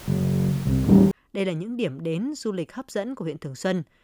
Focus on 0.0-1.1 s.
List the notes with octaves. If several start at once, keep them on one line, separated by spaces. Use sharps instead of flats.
F#1
C2 C3
A1 D#2 D#3 G3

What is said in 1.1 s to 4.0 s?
Đây là những điểm đến du lịch hấp dẫn của huyện Thường Xuân.